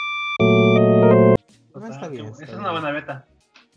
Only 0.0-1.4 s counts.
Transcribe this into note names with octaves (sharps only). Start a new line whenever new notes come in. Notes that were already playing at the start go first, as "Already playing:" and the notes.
Already playing: D6
A#2 F#3 A3 D6
D#5
A#4
C5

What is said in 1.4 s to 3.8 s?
No, está bien, Esa es una buena beta.